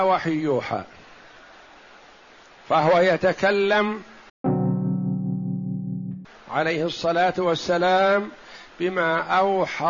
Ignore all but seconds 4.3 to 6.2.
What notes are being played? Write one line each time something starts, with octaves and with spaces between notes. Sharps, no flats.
B2 D3 F#3 C4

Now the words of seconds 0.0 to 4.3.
وحي يوحى. فهو يتكلم